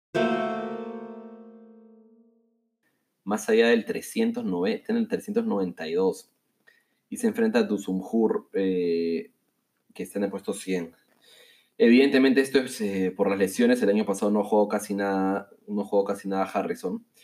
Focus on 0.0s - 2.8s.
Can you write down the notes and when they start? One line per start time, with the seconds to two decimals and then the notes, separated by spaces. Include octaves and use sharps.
0.15 A3 A#3 F#4 C5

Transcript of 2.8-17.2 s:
más allá del 309, está en el 392. Y se enfrenta a Dusumhur, eh, que está en el puesto 100. Evidentemente esto es eh, por las lesiones. El año pasado no jugó casi nada, no jugó casi nada Harrison.